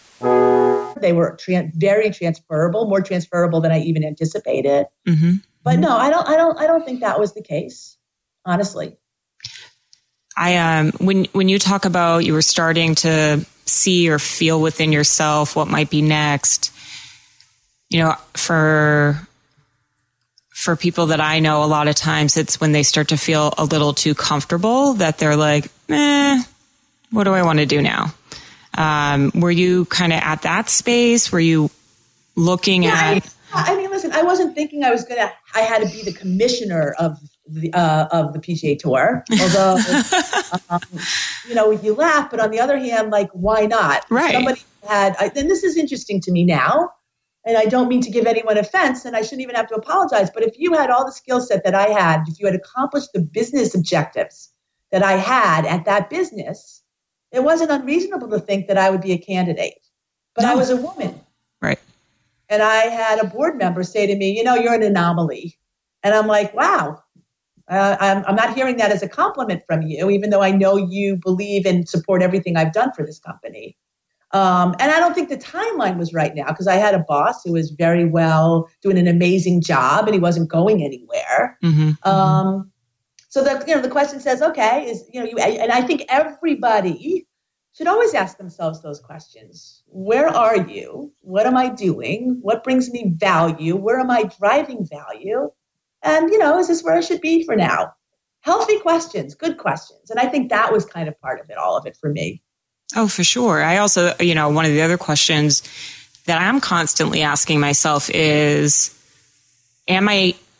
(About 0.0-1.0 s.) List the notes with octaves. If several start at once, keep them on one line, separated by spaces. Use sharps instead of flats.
B2 G#4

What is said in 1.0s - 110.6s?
They were tra- very transferable, more transferable than I even anticipated. Mm-hmm. But no, I don't. I don't. I don't think that was the case. Honestly, I um when when you talk about you were starting to see or feel within yourself what might be next. You know, for for people that I know, a lot of times it's when they start to feel a little too comfortable that they're like, eh what do I want to do now? Um, were you kind of at that space? Were you looking yeah, at? I, I, mean, listen, I wasn't thinking I was gonna. I had to be the commissioner of the uh, of the PGA Tour. Although, um, you know, you laugh, but on the other hand, like, why not? Right. Somebody had, I, and this is interesting to me now. And I don't mean to give anyone offense, and I shouldn't even have to apologize. But if you had all the skill set that I had, if you had accomplished the business objectives that I had at that business, it wasn't unreasonable to think that I would be a candidate. But no. I was a woman. Right. And I had a board member say to me, you know, you're an anomaly. And I'm like, wow, Uh, I'm, I'm not hearing that as a compliment from you, even though I know you believe and support everything I've done for this company. Um, and I don't think the timeline was right now because I had a boss who was very well doing an amazing job and he wasn't going anywhere. Mm-hmm, mm-hmm. So the you know the question says, okay, is you know you and I think everybody should always ask themselves those questions. Where are you? What am I doing? What brings me value? Where am I driving value? And you know, is this where I should be for now? Healthy questions, good questions, and I think that was kind of part of it, all of it for me. Oh, for sure. I also, you know, one of the other questions that I'm constantly asking myself is Am I